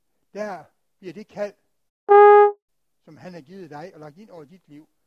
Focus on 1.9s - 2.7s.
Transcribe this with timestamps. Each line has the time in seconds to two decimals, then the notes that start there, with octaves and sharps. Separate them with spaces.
2.10 G#4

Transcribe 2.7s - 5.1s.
som han har givet dig og lagt ind over dit liv,